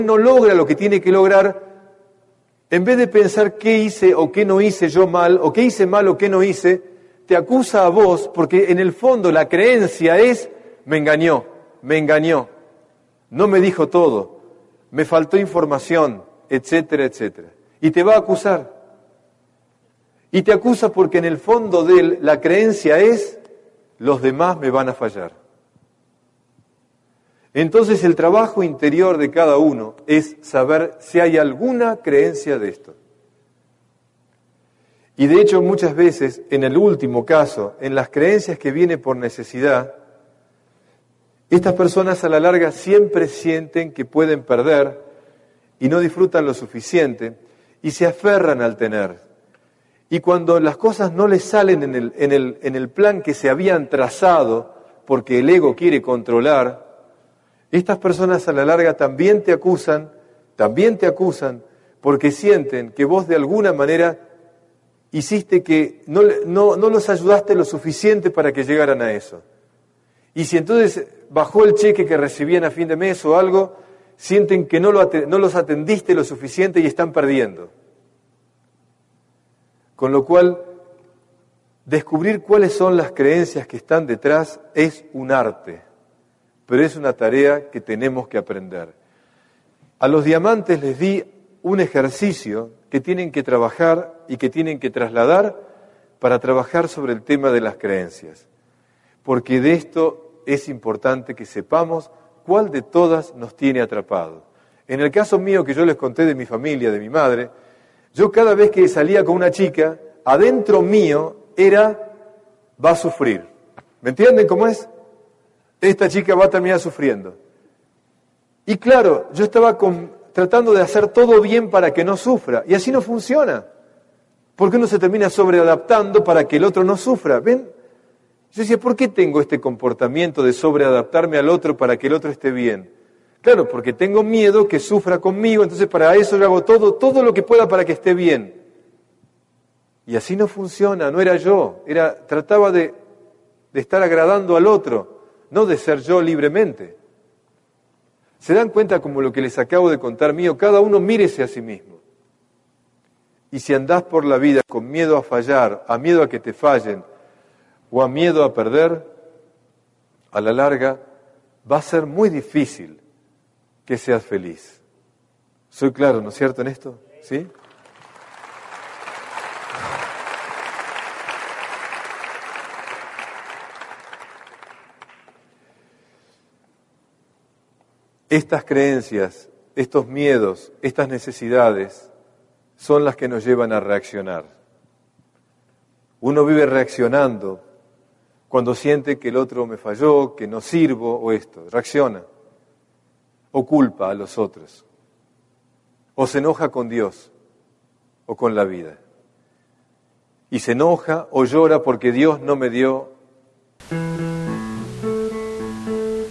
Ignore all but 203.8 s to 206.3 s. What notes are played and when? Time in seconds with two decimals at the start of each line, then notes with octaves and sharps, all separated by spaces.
203.91 E3
204.19 E3
204.47 A2
204.75 B1
205.03 A3
205.31 A3
205.60 A2
205.87 A3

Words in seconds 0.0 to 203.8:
no logra lo que tiene que lograr, en vez de pensar qué hice o qué no hice yo mal, o qué hice mal o qué no hice, te acusa a vos porque en el fondo la creencia es, me engañó me engañó, no me dijo todo, me faltó información, etcétera, etcétera. Y te va a acusar. Y te acusa porque en el fondo de él la creencia es, los demás me van a fallar. Entonces el trabajo interior de cada uno es saber si hay alguna creencia de esto. Y de hecho muchas veces, en el último caso, en las creencias que viene por necesidad, estas personas a la larga siempre sienten que pueden perder y no disfrutan lo suficiente y se aferran al tener. Y cuando las cosas no les salen en el, en el, en el plan que se habían trazado, porque el ego quiere controlar, estas personas a la larga también te acusan, también te acusan, porque sienten que vos de alguna manera hiciste que no, no, no los ayudaste lo suficiente para que llegaran a eso. Y si entonces bajó el cheque que recibían a fin de mes o algo, sienten que no, no los atendiste lo suficiente y están perdiendo. Con lo cual, descubrir cuáles son las creencias que están detrás es un arte, pero es una tarea que tenemos que aprender. A los diamantes les di un ejercicio que tienen que trabajar y que tienen que trasladar para trabajar sobre el tema de las creencias, porque de esto es importante que sepamos cuál de todas nos tiene atrapado. En el caso mío que yo les conté de mi familia, de mi madre, yo cada vez que salía con una chica, adentro mío era, va a sufrir. ¿Me entienden cómo es? Esta chica va a terminar sufriendo. Y claro, yo estaba tratando de hacer todo bien para que no sufra. Y así no funciona. Porque uno se termina sobreadaptando para que el otro no sufra. ¿Ven? Yo decía, ¿por qué tengo este comportamiento de sobreadaptarme al otro para que el otro esté bien? Claro, porque tengo miedo que sufra conmigo, entonces para eso yo hago todo, todo lo que pueda para que esté bien. Y así no funciona, no era yo, era, trataba de, de estar agradando al otro, no de ser yo libremente. ¿Se dan cuenta como lo que les acabo de contar mío? Cada uno mírese a sí mismo. Y si andás por la vida con miedo a fallar, a miedo a que te fallen, o a miedo a perder, a la larga va a ser muy difícil que seas feliz. Soy claro, ¿no es cierto en esto? ¿Sí? Estas creencias, estos miedos, estas necesidades son las que nos llevan a reaccionar. Uno vive reaccionando cuando siente que el otro me falló, que no sirvo o esto. Reacciona o culpa a los otros, o se enoja con Dios o con la vida. Y se enoja o llora porque Dios no me dio,